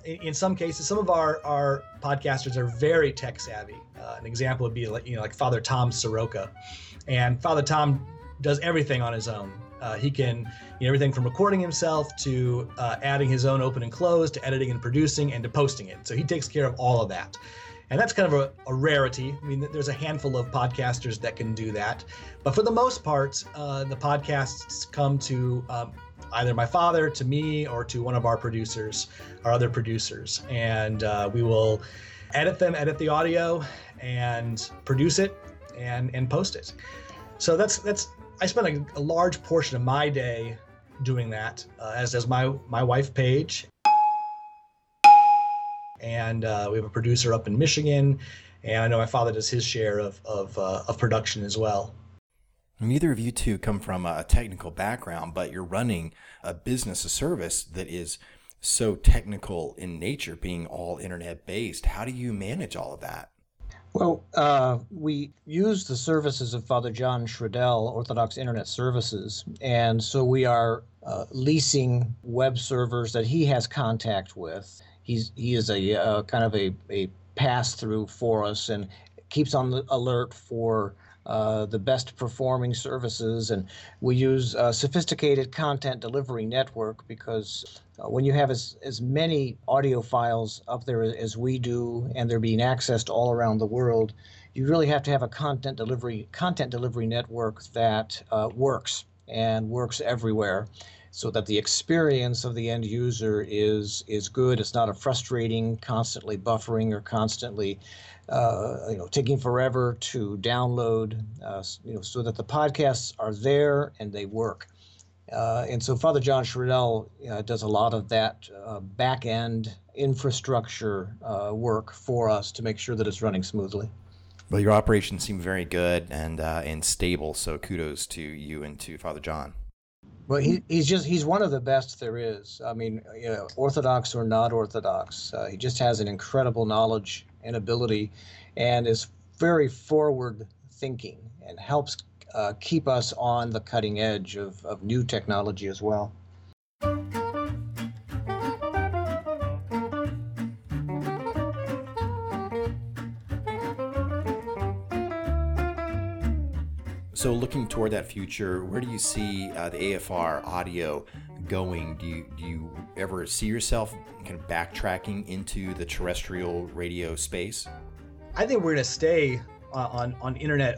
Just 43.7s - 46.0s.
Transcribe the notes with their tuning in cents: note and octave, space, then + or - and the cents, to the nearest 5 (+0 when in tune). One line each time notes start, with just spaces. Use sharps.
G#5 +25
G#5 -10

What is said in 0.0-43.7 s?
in, in some cases, some of our, our podcasters are very tech savvy. Uh, an example would be like, you know, like Father Tom Soroka. And Father Tom does everything on his own. Uh, he can, you know, everything from recording himself to uh, adding his own open and close to editing and producing and to posting it. So he takes care of all of that. And that's kind of a, a, rarity. I mean, there's a handful of podcasters that can do that. But for the most part, uh, the podcasts come to um, either my father, to me, or to one of our producers, our other producers. And uh, we will edit them, edit the audio, and produce it and, and post it. So that's, that's I spend a, a large portion of my day doing that, uh, as does my, my wife, Paige.